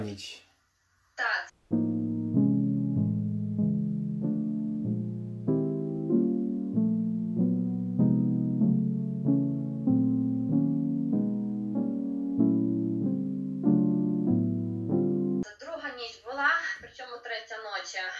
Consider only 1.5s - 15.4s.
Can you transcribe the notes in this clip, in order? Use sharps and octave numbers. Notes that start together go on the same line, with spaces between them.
A2 F3 A#3 D#4
C3 E3 G#3 C#4
A2 E3 G#3
C#3 E3 G#3
D3 F3 A3 D4
A#2 F3 G#3
D#3 G#3 C4 E4 G4
G3 A#3 C#4 F4
A#2 F3 A3
A#2 F#3 B3
C3 F3 G#3 B3 D#4
C#3 F#3 A3
C#3 E3 A3 C#4
A#2 F#3 A3 C4
D#3 F#3 A#3 C#4
B2 G#3 B3 D#4
G3 A#3 C#4
A#2 F#3 A3 C#4 E4
D3 G3 C4
C#3 F#3 A3 D4 F4
A2 F#3 B3 E4
D3 G3 C4 F4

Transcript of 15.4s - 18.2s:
це друга ніч була, причому третя ночі.